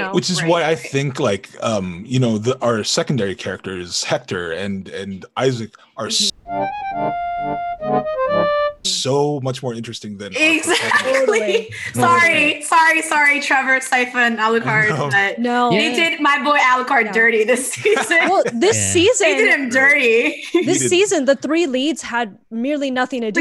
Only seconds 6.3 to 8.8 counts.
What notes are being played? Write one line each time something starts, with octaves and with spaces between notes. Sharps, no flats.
C3 G3 D4 F5
G5
G#5
G5
C3 D#3 G#3 D4 F5
D#2 D3 G3 D4
D3 G#3 B3 D#5
D#5
D#5
C5
G#2 F3 G#3 D5